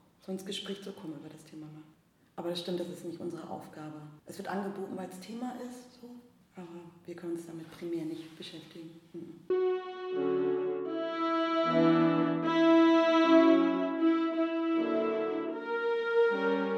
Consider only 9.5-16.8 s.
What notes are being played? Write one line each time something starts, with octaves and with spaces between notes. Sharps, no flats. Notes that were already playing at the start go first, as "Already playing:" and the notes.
Already playing: F#4
D3 F#3 C#4
E4
E3 B3 D4
E4
F#3 C#4
E4
E4
D3 F#3 A#3 D4
A#4
G3 C#4